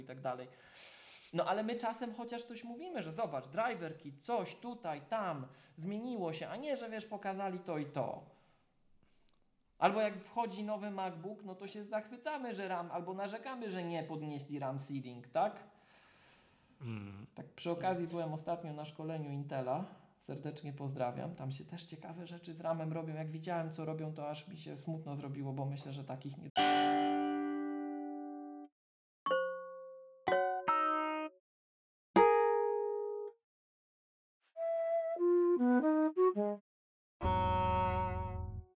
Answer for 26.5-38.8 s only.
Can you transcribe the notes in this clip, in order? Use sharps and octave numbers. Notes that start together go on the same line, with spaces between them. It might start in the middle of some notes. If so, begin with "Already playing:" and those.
D4 G4 F#5
C5 C#6
F#4 C#5 F#5
D#4 A#5 E6
G#4 A#4
E5
F4
B3
D#4
F#4
G#3
D#1 E2 G#2 F#3